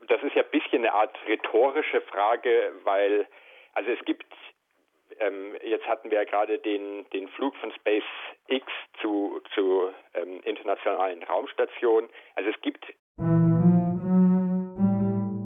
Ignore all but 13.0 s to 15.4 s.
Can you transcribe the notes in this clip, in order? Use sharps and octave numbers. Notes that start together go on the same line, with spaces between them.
A#2 E3
F3
F#3
A2 G3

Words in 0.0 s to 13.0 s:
Das ist ja ein bisschen eine Art rhetorische Frage, weil also es gibt ähm, jetzt hatten wir ja gerade den, den Flug von SpaceX zu, zu ähm, internationalen Raumstationen. Also es gibt